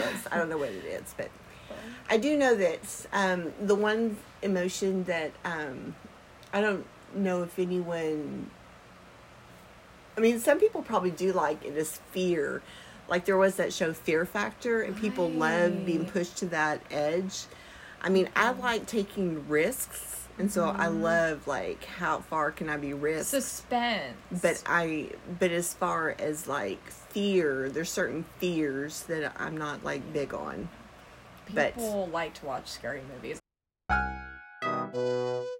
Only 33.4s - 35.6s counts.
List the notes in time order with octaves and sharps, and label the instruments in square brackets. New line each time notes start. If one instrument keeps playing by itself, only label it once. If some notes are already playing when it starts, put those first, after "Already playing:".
[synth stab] C2 [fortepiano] F#5 G#5 F6
[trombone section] B2 D#3 G3 [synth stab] E5 [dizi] D#6
[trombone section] B2 [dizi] B4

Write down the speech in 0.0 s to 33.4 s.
know. is. I don't know what it is, but I do know that um, the one emotion that um, I don't know if anyone. I mean, some people probably do like it is fear. Like there was that show Fear Factor, and people love being pushed to that edge. I mean, I like taking risks, and so I Mm-hmm. love like how far can I be risked. Suspense. But I, but as far as like fear, there's certain fears that I'm not like big on. but- people like to watch scary movies.